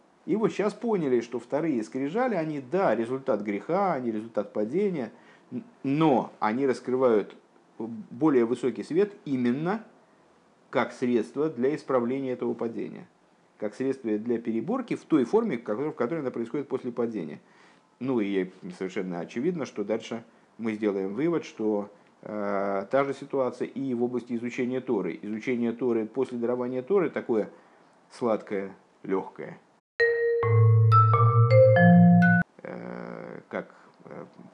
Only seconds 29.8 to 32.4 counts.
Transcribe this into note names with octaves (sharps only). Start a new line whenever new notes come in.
A#4
A2
E6
A#2
C5
F3
F#6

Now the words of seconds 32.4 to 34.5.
э, как э,